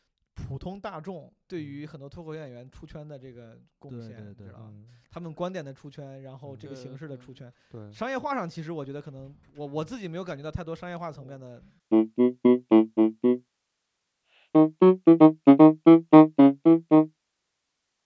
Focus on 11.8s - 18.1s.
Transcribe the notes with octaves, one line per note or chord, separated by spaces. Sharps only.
A2
B2
B2
A2
A2
B2
D#3
F#3
E3
D#3
C#3
D#3
E3
D#3
C#3
E3
D#3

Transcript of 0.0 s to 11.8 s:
普通大众对于很多脱口秀演员出圈的这个贡献，对他们观点的出圈，然后这个形式的出圈，对，商业化上其实我觉得可能我我自己没有感觉到太多商业化层面的